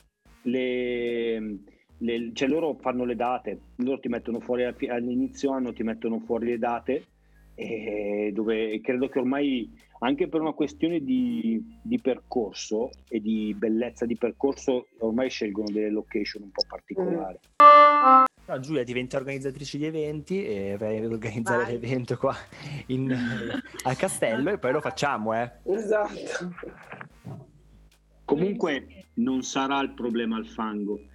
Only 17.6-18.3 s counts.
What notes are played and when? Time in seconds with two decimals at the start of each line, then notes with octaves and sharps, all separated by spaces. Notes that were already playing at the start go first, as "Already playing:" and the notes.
Already playing: D4
18.04 C4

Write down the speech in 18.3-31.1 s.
No, Giulia diventa organizzatrice di eventi e vai a organizzare Vai. l'evento qua in- al castello e poi lo facciamo, eh. Esatto. Comunque non sarà il problema il fango,